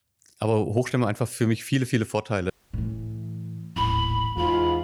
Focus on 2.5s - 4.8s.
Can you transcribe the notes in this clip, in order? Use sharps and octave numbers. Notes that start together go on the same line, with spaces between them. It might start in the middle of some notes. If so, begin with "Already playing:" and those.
A2 E3
D#1 A1 B5
E2 G#2 G#3 F4 B5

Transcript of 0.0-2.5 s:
aber Hochstämme einfach für mich viele, viele Vorteile.